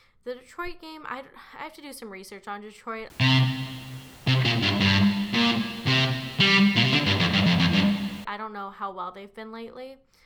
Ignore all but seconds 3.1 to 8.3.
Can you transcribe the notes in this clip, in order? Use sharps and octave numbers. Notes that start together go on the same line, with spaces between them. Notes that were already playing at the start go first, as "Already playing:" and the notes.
C3
C3
A#2
G2
G2
A#2
C3
G3
A#2
C3
D3
G2
F2
G2
F2
F2
G2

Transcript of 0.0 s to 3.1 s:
The Detroit game, I, I have to do some research on Detroit.